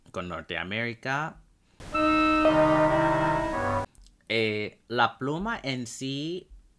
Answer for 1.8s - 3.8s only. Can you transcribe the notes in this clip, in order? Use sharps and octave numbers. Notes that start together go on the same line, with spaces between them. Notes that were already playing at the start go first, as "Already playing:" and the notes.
D#4 E6
C3 D#3 G3 G4 D#5
D#4 E4
G2 B3 C#5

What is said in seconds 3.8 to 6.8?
Eh, la pluma en sí,